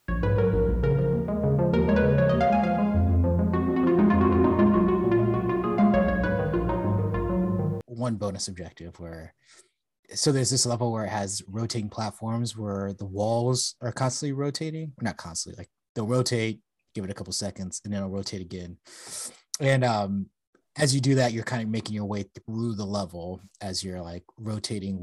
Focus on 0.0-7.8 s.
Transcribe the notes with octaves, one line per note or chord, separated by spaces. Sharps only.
A#1 C#5
G#2 B4
F#3 A#4
A#1
A#1
C#3 A#4
F3
D#2
G#3
C#3
F3
D#2 A#4
G#3 C#5
B4
C#3
F3 C#5
D#5
D#2
F5
G#3 G#5
F3 F5
G#3
F2
F2
F3
G#3
F2 F#4
F2
F#4
F3 F4
G#3 D#4
F4
F2
F#4
F2 F4
A#2 D#4
G#3 F4
B1 F#4
B1 F#4
A#2
F4
G#3
B1 F#4
B1 F4
A#2 G#4
G#3 F5
B1 C#5
B1 C#5
G#2 B4
D#3
A#1 F4
F#3 D#4
G#2
D#3
A#1 F4
F#3
G#2
D#3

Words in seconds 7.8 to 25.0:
one bonus objective where so there's this level where it has rotating platforms where the walls are constantly rotating, not constantly, like they'll rotate, give it a couple seconds, and then it'll rotate again. And um, as you do that, you're kind of making your way through the level as you're like rotating